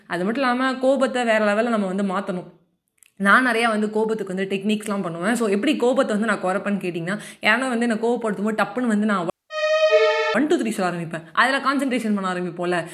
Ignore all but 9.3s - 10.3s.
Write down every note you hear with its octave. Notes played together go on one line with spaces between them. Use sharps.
D#5
A4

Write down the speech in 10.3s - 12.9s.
ஒன் டூ த்ரீ சொல்ல ஆரம்பிப்பேன். அதில் கான்சன்ட்ரேஷன் பண்ண ஆரம்பிப்போம்ல.